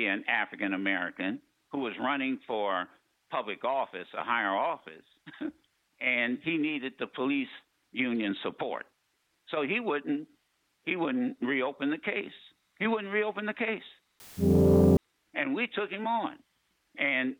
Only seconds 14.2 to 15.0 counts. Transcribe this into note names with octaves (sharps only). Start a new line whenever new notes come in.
F2 D3 G3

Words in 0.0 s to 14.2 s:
an African American, who was running for public office, a higher office, and he needed the police union support. So he wouldn't he wouldn't reopen the case. He wouldn't reopen the case.